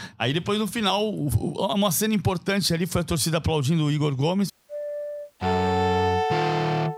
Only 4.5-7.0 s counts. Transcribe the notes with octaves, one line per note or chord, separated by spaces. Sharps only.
D5
F#2 A4 F#5
D#3 F4